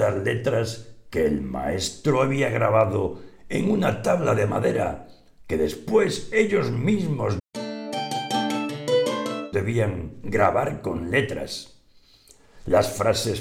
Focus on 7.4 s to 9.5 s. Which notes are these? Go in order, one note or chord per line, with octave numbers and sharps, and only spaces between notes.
A3 D4
D3 G5
G5
A3 D4 G5
E5
D3
B4
A3 D4 C5
E5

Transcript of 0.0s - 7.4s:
las letras que el maestro había grabado en una tabla de madera que después ellos mismos